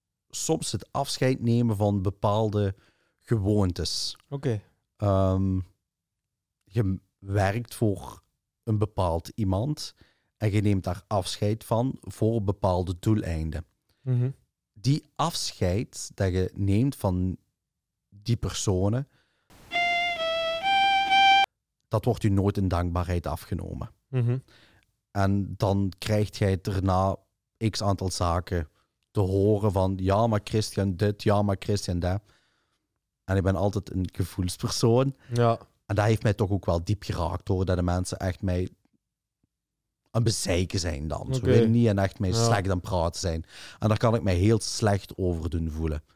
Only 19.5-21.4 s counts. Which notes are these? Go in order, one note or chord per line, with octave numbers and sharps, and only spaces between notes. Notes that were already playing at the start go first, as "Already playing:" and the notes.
F5
E5
G5
G5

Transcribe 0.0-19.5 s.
soms het afscheid nemen van bepaalde gewoontes. Oké, Ehm, je werkt voor een bepaald iemand en je neemt daar afscheid van voor bepaalde doeleinden. Mhm. Die afscheid dat je neemt van die personen,